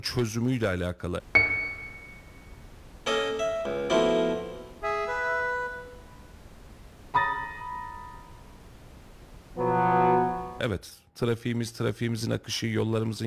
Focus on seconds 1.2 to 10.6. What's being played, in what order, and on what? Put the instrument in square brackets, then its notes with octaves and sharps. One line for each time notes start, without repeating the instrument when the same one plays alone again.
[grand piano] C#7
[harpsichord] A#3 C#4 A4 D#5
E5
C#2
B2 F3 A3 A#3 E4
[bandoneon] G#4 [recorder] E5
[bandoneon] B4
[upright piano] A#5 B5 D#6 A6 A#6
[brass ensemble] B2 F3 F#3 B3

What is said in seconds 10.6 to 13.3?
evet trafiğimiz, trafiğimizin akışı, yollarımızın